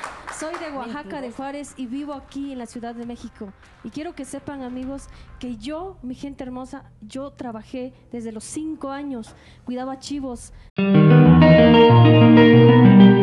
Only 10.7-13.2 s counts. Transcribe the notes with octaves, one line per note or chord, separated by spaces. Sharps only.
G3
D#3
B3
E2
D#4
A#3
A#4
A#2
D#4
A#3
A#4
B2
B3
G3
G4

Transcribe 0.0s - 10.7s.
Soy de Oaxaca, de Juárez, y vivo aquí en la Ciudad de México. Y quiero que sepan, amigos, que yo, mi gente hermosa, yo trabajé desde los cinco años, cuidaba chivos,